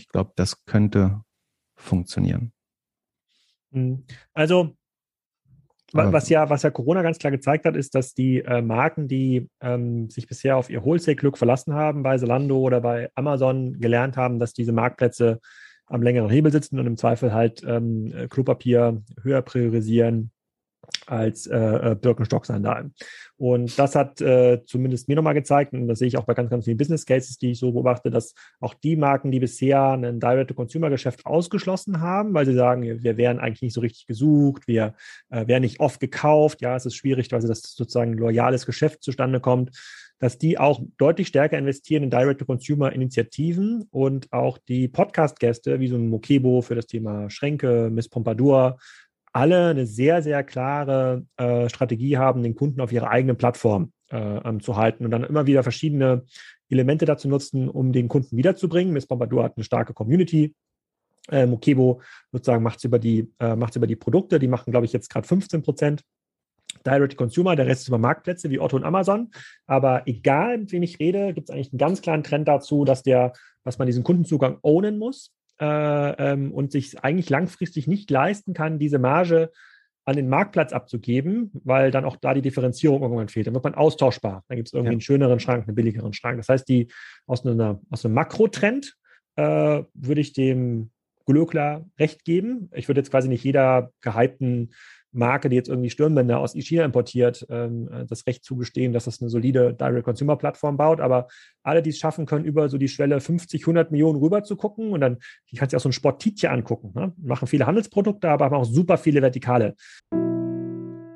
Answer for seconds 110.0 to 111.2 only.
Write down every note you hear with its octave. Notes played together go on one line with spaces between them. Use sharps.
B2 F#3 E4